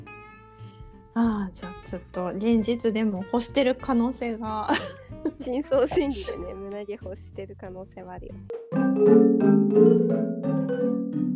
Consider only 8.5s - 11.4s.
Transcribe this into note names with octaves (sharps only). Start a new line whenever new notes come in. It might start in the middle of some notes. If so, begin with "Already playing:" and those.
Already playing: A#4
E3 G3 C4
G#4
E3 G3 A#3 C#4 A4
D#3 G#3 C4 G4
G#4
F3 A#3 D4 A4
A#4
B4
E3 A3 C4 C#5
D#3 G3 C4 C#5
C5
B4
G3 A#3 C#4 C5
D3 F#3 B3 D4